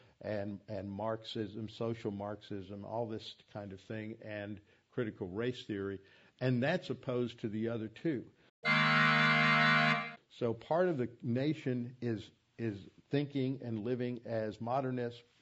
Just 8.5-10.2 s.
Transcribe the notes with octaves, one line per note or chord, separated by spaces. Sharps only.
D#3 G#3 A#3 F5 E6 F#6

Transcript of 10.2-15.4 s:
So part of the nation is is thinking and living as modernists.